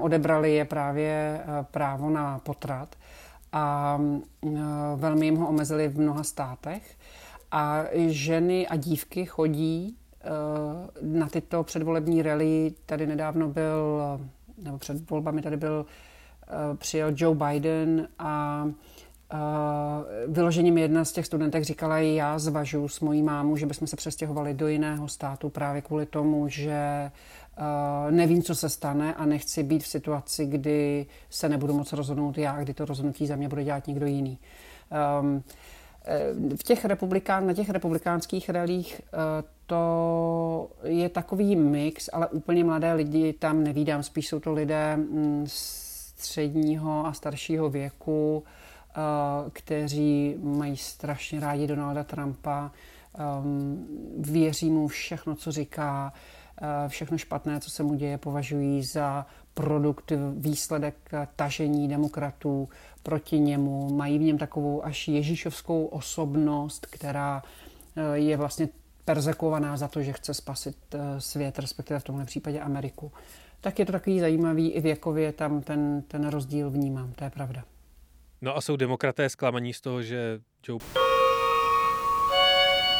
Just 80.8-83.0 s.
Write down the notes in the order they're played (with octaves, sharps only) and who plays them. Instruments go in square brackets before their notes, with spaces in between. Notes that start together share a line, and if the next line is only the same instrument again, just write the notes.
[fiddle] A#4 [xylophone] C5 [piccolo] C#6 [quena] D#6
[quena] C#5 [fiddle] F#5